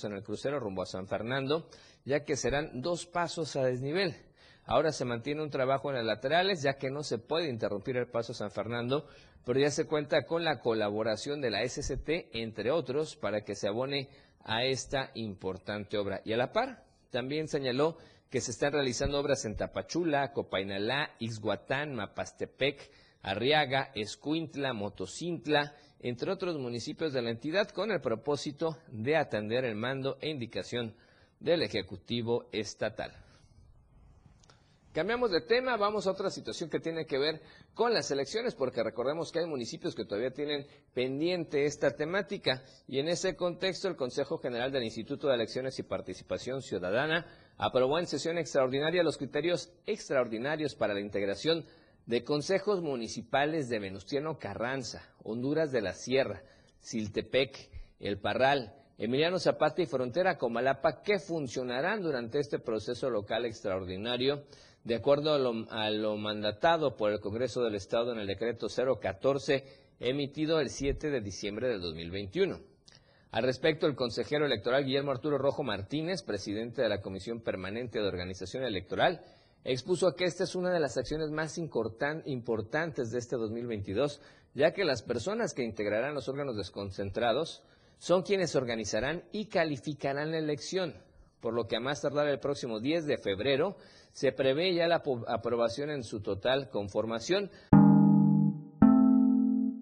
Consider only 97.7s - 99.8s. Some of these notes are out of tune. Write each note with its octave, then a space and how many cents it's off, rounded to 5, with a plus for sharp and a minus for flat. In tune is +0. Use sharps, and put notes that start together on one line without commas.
D#3 +0 G#3 -45 C#4 +35
A3 +0 C4 +0